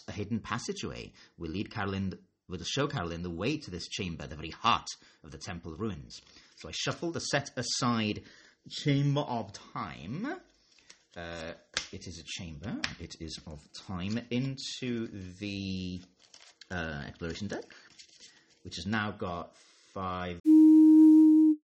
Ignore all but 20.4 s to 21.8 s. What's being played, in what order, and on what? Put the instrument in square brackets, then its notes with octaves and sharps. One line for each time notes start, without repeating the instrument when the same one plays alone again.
[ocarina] D#4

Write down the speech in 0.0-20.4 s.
a hidden passageway will lead Caroline, will show Caroline the way to this chamber, the very heart of the temple ruins. So I shuffle the set aside Chamber of Time. Uh, it is a chamber. It is of time into the uh, exploration deck, which has now got five